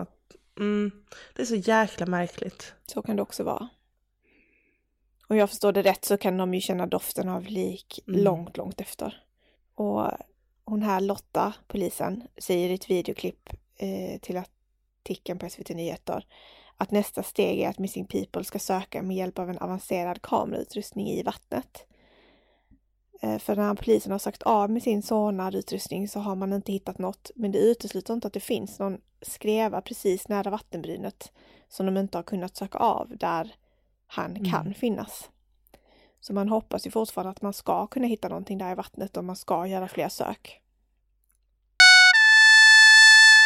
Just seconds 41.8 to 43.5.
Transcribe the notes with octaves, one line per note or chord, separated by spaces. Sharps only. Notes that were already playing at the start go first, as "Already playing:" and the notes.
Already playing: F#5
A5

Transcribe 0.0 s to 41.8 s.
att mm, det är så jäkla märkligt. Så kan det också vara. Om jag förstår det rätt så kan de ju känna doften av lik Mm. långt, långt efter. Och hon här Lotta, polisen, säger i ett videoklipp eh, till artikeln på SVT Nyheter att nästa steg är att Missing People ska söka med hjälp av en avancerad kamerautrustning i vattnet. Eh, För när polisen har sökt av med sin sonarutrustning så har man inte hittat något, men det utesluter inte att det finns någon skreva precis nära vattenbrynet som de inte har kunnat söka av där han Mm. kan finnas. Så man hoppas ju fortfarande att man ska kunna hitta någonting där i vattnet och man ska göra fler sök.